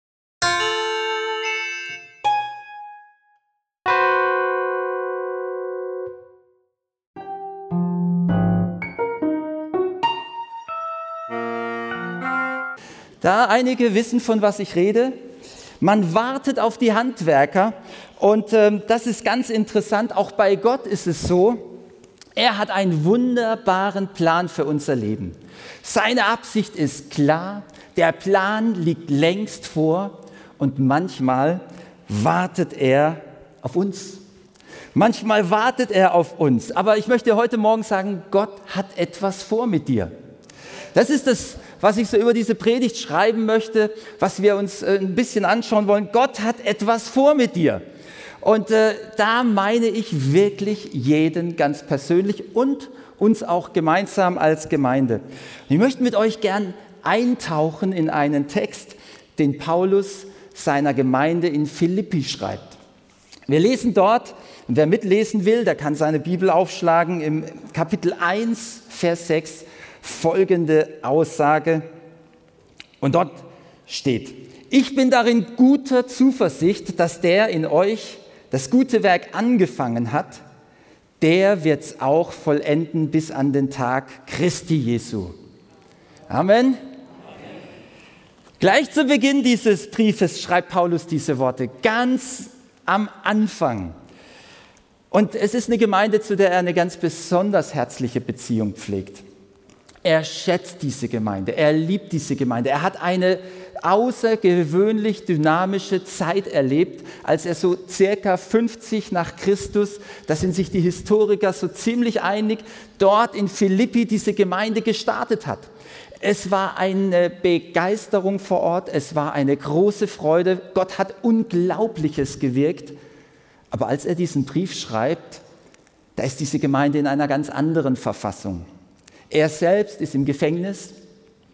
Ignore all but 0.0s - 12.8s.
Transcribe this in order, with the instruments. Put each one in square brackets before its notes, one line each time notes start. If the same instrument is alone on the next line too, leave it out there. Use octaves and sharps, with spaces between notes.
[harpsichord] F4 [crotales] G6 C#7
[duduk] A4 [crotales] A6 F7 F#7
[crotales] C7 C#7 E7
[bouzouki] G#5
[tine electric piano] F#4 B4 C5
[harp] G4 G5
F3
G#1 D#4 B4 F#6
[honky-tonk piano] C#7
A#4
D#4
F#4
[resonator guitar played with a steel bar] A#5
[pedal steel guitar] E5
[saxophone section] A#2 A#3
[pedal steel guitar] F3 F#5
[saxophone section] C4 [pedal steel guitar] F#5 C#6 F6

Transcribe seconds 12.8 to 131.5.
Da einige wissen, von was ich rede. Man wartet auf die Handwerker und äh, das ist ganz interessant. Auch bei Gott ist es so, er hat einen wunderbaren Plan für unser Leben. Seine Absicht ist klar, der Plan liegt längst vor und manchmal wartet er auf uns. Manchmal wartet er auf uns. Aber ich möchte heute Morgen sagen, Gott hat etwas vor mit dir. Das ist das, was ich so über diese Predigt schreiben möchte, was wir uns äh, ein bisschen anschauen wollen. Gott hat etwas vor mit dir. Und äh, da meine ich wirklich jeden ganz persönlich und uns auch gemeinsam als Gemeinde. Ich möchte mit euch gern eintauchen in einen Text, den Paulus seiner Gemeinde in Philippi schreibt. Wir lesen dort, wer mitlesen will, der kann seine Bibel aufschlagen, im Kapitel 1, Vers 6 folgende Aussage. Und dort steht, ich bin darin guter Zuversicht, dass der in euch das gute Werk angefangen hat, der wird es auch vollenden bis an den Tag Christi Jesu. Amen. Gleich zu Beginn dieses Briefes schreibt Paulus diese Worte, ganz am Anfang. Und es ist eine Gemeinde, zu der er eine ganz besonders herzliche Beziehung pflegt. Er schätzt diese Gemeinde, er liebt diese Gemeinde, er hat eine außergewöhnlich dynamische Zeit erlebt, als er so circa 50 nach Christus, da sind sich die Historiker so ziemlich einig, dort in Philippi diese Gemeinde gestartet hat. Es war eine Begeisterung vor Ort, es war eine große Freude. Gott hat Unglaubliches gewirkt. Aber als er diesen Brief schreibt, da ist diese Gemeinde in einer ganz anderen Verfassung. Er selbst ist im Gefängnis,